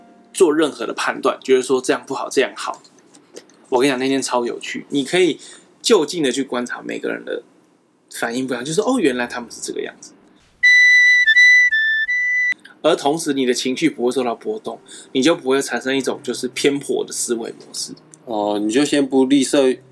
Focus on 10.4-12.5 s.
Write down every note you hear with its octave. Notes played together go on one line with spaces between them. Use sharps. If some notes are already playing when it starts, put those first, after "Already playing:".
B6
A6
B6
A6
B6